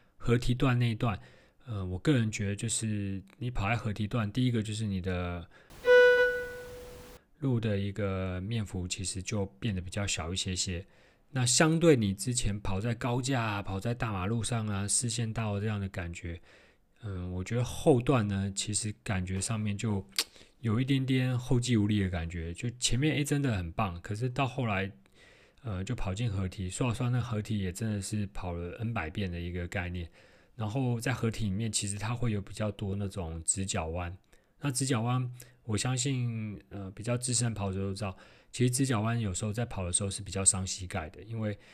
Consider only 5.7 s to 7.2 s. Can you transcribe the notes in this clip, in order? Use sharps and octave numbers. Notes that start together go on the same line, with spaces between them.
B4